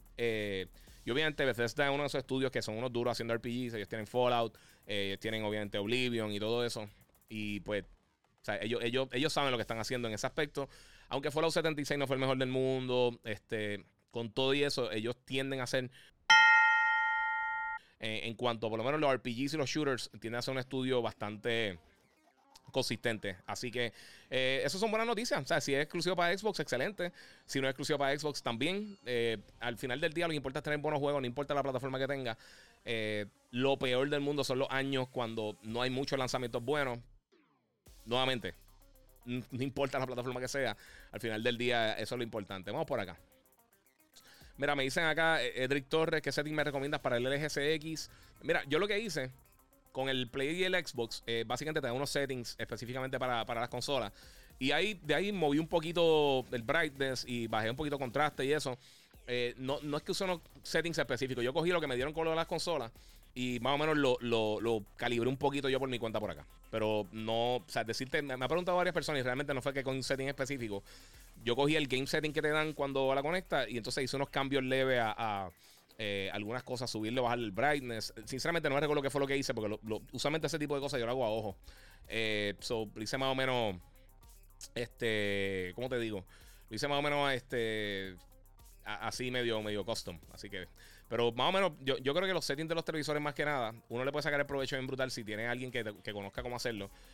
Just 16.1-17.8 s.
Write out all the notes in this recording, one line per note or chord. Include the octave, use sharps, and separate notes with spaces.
A5 F6 A#6 C7 G7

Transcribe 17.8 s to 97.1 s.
eh, en cuanto por lo menos los RPGs y los shooters, tienden a ser un estudio bastante consistente. Así que eh, eso son buenas noticias. O sea, si es exclusivo para Xbox, excelente. Si no es exclusivo para Xbox, también. Eh, al final del día lo que importa es tener buenos juegos, no importa la plataforma que tenga. Eh, lo peor del mundo son los años cuando no hay muchos lanzamientos buenos. Nuevamente, no importa la plataforma que sea. Al final del día, eso es lo importante. Vamos por acá. Mira, me dicen acá, Edric Torres, ¿qué setting me recomiendas para el LGCX? Mira, yo lo que hice con el Play y el Xbox, eh, básicamente te da unos settings específicamente para, para las consolas. Y ahí, de ahí moví un poquito el brightness y bajé un poquito contraste y eso. Eh, no, no es que use unos settings específicos. Yo cogí lo que me dieron con lo de las consolas y más o menos lo, lo, calibré un poquito yo por mi cuenta por acá. Pero no, o sea, decirte, me, ha preguntado varias personas y realmente no fue que con un setting específico. Yo cogí el game setting que te dan cuando la conectas y entonces hice unos cambios leves a eh, algunas cosas, subirle bajarle el brightness. Sinceramente no me recuerdo qué fue lo que hice, porque usualmente ese tipo de cosas yo lo hago a ojo. Eh, so, lo hice más o menos, este, ¿cómo te digo? Lo hice más o menos, este, así medio, medio custom. Así que, pero más o menos, yo, creo que los settings de los televisores más que nada, uno le puede sacar el provecho en brutal si tiene alguien que, conozca cómo hacerlo.